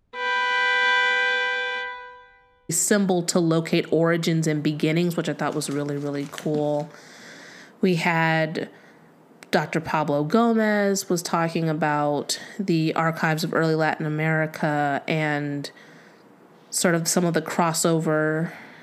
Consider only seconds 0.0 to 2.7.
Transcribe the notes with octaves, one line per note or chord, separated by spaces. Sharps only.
B4 G5